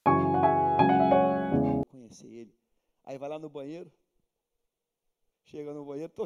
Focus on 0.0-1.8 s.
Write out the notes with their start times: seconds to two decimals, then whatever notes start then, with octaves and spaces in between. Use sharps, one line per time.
0.06 F#2 C#3 E3 G#5 C#6
0.34 F#5
0.43 E5 G#5
0.79 C#2 C#3 F#3 G#5
0.89 F#5
1.00 E5
1.11 C#5 F#5
1.51 E2 C#3 E3 G#3